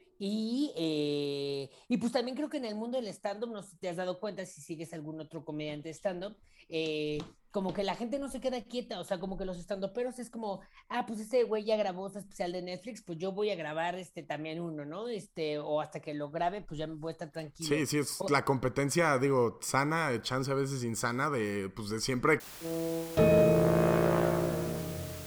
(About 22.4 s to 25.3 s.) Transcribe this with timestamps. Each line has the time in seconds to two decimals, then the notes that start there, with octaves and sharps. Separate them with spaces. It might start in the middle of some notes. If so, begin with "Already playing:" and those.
22.61 E3
23.17 F1 A#1 E3 A3 A4 D#5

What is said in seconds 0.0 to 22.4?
Y, eh, y pues también creo que en el mundo del stand-up, no sé si te has dado cuenta si sigues algún otro comediante stand-up, eh, como que la gente no se queda quieta, o sea, como que los estandoperos es como, ah, pues ese güey ya grabó ese especial de Netflix, pues yo voy a grabar este también uno, ¿no? Este, o hasta que lo grabe, pues ya me voy a estar tranquilo. Sí, sí, es la competencia, digo, sana, chance a veces insana de, pues de siempre